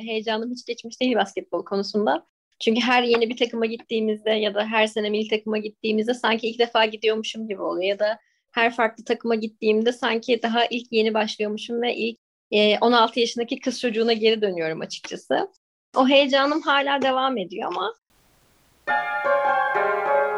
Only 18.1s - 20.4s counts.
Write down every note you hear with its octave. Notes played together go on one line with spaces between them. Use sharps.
D5 F5 G#5
C5 C#5
C5 G5 G#5
G3 G#3 F5
G#4 C#5